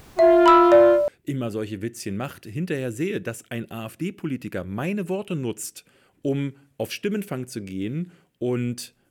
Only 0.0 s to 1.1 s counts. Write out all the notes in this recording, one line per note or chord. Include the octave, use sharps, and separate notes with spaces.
F4 E5
B5 E6
D5